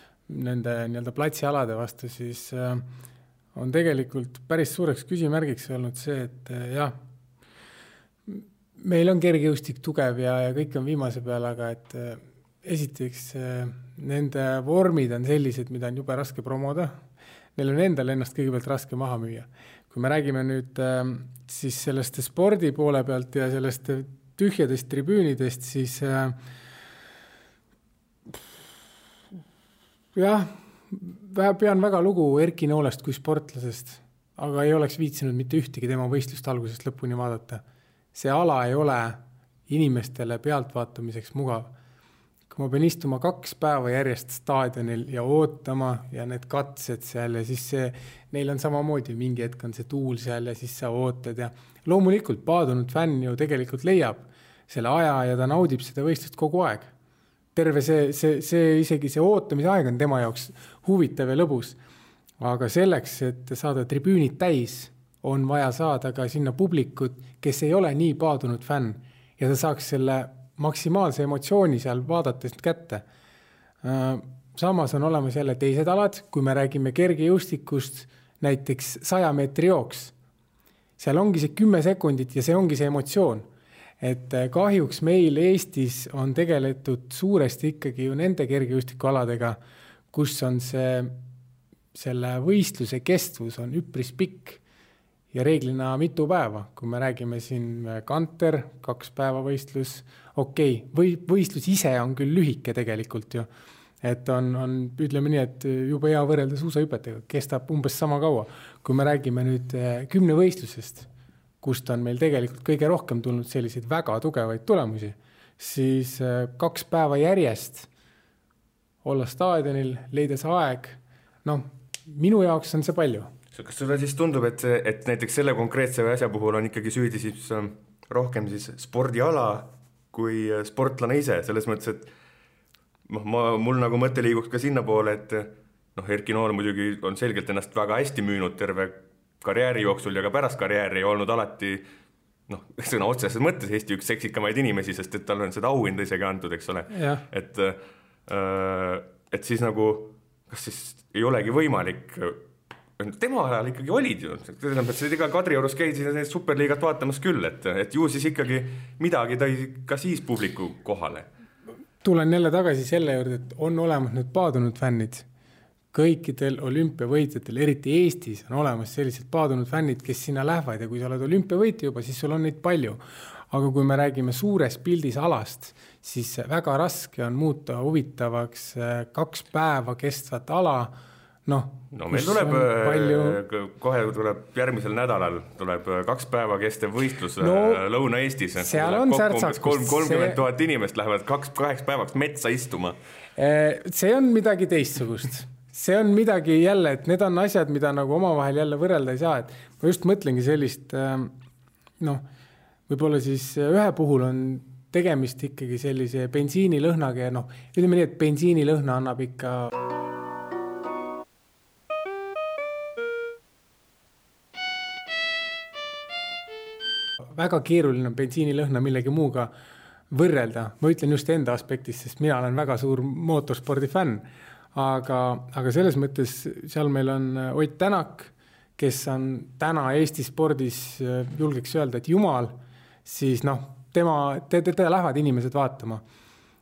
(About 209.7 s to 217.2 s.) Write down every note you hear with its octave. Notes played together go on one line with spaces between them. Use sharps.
B2 F#3 B4 A#5 B5
D4
F4 F#4
B3 D#4 C#6
D#5
G4
D#5
D5
A#4
F#5
E5
D5
F5
A4
G6